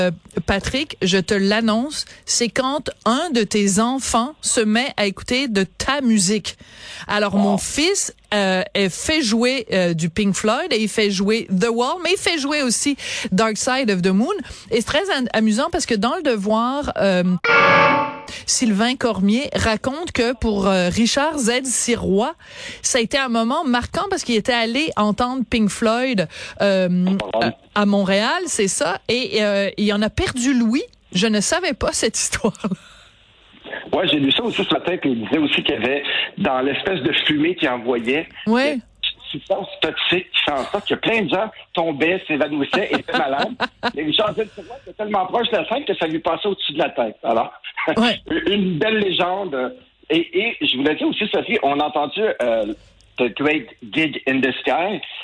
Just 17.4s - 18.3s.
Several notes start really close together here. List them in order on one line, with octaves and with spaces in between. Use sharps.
A#4 D4 C#5